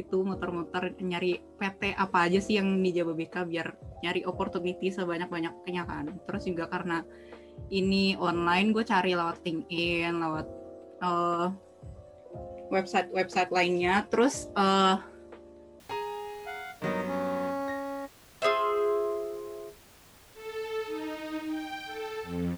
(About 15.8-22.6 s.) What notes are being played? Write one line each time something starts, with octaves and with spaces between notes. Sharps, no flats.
G#4 G#5 A#5
F5 F#5
G2 F#3 B3 D#4 A#4
C#4
A#6
F4 G#4 C5 E5
A4
D#4
G5
A4
F2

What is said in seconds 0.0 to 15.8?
itu muter-muter nyari PT apa aja sih yang di Jababeka biar nyari opportunity sebanyak-banyaknya kan. Terus juga karena ini online gue cari lewat LinkedIn lewat uh, website-website lainnya. Terus uh,